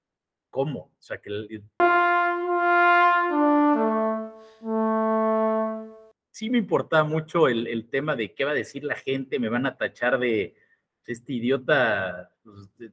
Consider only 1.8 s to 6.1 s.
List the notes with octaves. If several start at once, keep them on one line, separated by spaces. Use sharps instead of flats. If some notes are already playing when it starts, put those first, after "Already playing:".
Already playing: F4
F4
D4
A3
A3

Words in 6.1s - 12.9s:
sí me importaba mucho el, el, tema de qué va a decir la gente, me van a tachar de este idiota, pues,